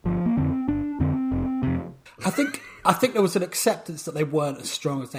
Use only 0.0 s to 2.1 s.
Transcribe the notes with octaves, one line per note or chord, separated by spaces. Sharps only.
G1 F3
A#3
F2 D3 C4
G1 D4
F2 D3 C4
F1
F2 C3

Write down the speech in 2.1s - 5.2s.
I think, I think there was an acceptance that they weren't as strong as they